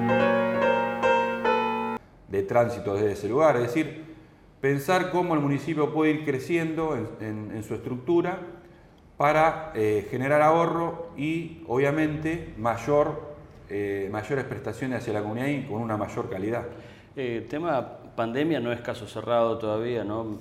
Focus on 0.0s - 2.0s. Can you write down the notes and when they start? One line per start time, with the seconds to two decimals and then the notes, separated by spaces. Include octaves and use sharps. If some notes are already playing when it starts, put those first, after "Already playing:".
Already playing: A#2 F#3 A#3
0.09 C5
0.19 B4 C#5
0.54 C#5
0.62 A#4 C5
1.03 A#4 C5
1.45 A4 B4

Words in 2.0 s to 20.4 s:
de tránsito desde ese lugar. Es decir, pensar cómo el municipio puede ir creciendo en, su estructura para eh, generar ahorro y obviamente mayor, eh, mayores prestaciones hacia la comunidad y con una mayor calidad. Eh, tema pandemia no es caso cerrado todavía, ¿no?